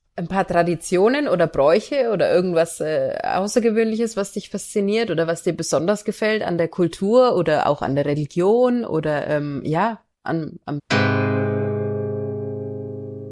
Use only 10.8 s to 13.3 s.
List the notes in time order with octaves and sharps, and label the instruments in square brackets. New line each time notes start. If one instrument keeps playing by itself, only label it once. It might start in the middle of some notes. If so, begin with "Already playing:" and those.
[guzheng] G#2 C3 G#3 B4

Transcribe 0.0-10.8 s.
ein paar Traditionen oder Bräuche oder irgendwas äh, Außergewöhnliches, was dich fasziniert oder was dir besonders gefällt an der Kultur oder auch an der Religion oder ähm, ja, an, am